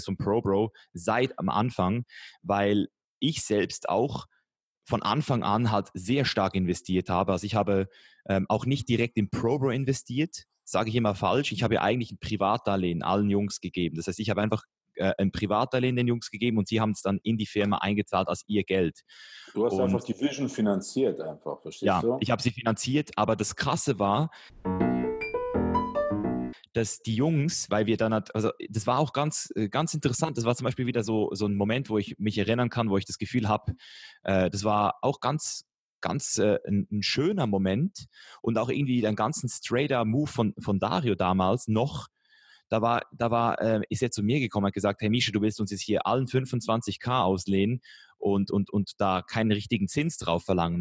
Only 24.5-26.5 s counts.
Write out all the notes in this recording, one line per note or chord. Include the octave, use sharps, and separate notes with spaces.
F#2
B1
A4
D7
B4
E1
B5
D5
G#2
B1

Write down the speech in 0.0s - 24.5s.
von ProBro seit am Anfang, weil ich selbst auch von Anfang an halt sehr stark investiert habe. Also ich habe ähm, auch nicht direkt in ProBro investiert, sage ich immer falsch. Ich habe eigentlich ein Privatdarlehen allen Jungs gegeben. Das heißt, ich habe einfach äh, ein Privatdarlehen den Jungs gegeben und sie haben es dann in die Firma eingezahlt als ihr Geld. Du hast und, einfach die Vision finanziert einfach, verstehst ja, du? Ja, ich habe sie finanziert, aber das Krasse war,